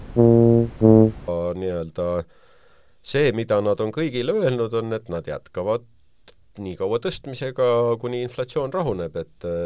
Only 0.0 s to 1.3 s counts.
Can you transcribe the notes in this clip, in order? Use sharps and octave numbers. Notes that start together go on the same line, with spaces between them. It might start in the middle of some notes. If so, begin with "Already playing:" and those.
A#2
A2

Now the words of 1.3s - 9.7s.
nii-öelda see, mida nad on kõigile öelnud, on, et nad jätkavad nii kaua tõstmisega, kuni inflatsioon rahuneb, et,